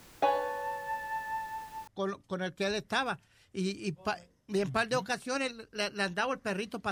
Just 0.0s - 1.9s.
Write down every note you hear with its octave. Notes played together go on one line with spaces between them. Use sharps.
B4 C#5 G#5 A5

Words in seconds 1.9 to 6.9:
con- con el que él estaba. Y, y, pa- y en par de ocasiones le, le han dado el perrito para